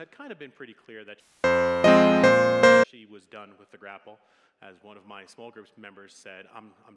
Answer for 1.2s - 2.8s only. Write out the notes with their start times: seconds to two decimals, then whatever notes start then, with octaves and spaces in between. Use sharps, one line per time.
1.44 F2 C5
1.84 F3 G#3 C4 D#5
2.23 A#2 C5
2.63 A#3 C5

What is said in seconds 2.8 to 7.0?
she was done with the grapple. As one of my small groups members said, I'm, I'm